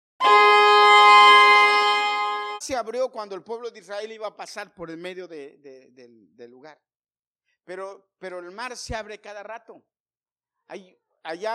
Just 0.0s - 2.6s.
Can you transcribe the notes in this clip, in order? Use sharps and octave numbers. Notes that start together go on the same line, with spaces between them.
G#4 C6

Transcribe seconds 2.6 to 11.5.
se abrió cuando el pueblo de Israel iba a pasar por el medio del lugar. Pero, pero el mar se abre cada rato. Allá